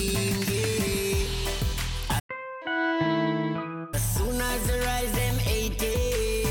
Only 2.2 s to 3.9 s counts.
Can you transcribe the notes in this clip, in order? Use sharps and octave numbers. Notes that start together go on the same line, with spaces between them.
C5
E4 F#5
D#3 A3
E3 D#6